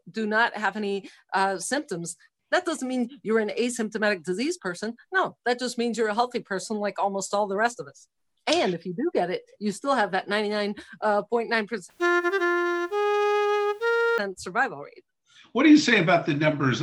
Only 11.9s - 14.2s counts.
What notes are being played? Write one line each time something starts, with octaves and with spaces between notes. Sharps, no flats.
F4
F4
G4
F4
G#4
A#4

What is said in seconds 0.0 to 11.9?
do not have any uh, symptoms, that doesn't mean you're an asymptomatic disease person. No, that just means you're a healthy person like almost all the rest of us. And if you do get it, you still have that 99.9%